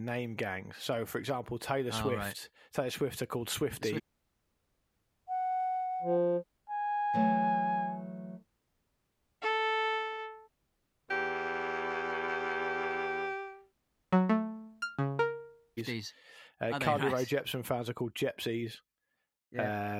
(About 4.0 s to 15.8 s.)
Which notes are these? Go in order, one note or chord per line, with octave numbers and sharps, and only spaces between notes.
F#5
F3
G#5
E3 F#3 A3
A4
E2 G4
F#3
A3
F6
C#3
A#4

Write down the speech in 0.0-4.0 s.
Name gangs. So, for example, Taylor Oh, Swift. right. Taylor Swift are called Swifties.